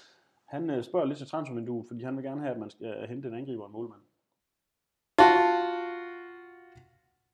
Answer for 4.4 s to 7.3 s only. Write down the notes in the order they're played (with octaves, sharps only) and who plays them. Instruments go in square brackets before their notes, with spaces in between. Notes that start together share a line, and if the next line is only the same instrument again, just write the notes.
[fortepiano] F4 F#4 [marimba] A5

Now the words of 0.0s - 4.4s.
Han øh, spørger lidt til transfervinduet, fordi han vil gerne have, at man skal øh, hente en angriber og en målmand.